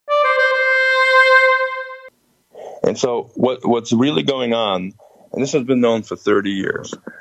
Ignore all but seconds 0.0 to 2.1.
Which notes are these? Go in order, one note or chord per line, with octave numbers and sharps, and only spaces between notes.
D5
C5
C5
C5